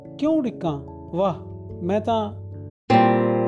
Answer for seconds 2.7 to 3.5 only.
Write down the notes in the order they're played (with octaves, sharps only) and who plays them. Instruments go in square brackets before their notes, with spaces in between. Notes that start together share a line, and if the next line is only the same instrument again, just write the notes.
[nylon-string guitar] A#2 G3 C4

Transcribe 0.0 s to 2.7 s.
ਕਿਉਂ ਡਿੱਕਾਂ? ਵਾਹ, ਮੈਂ ਤਾਂ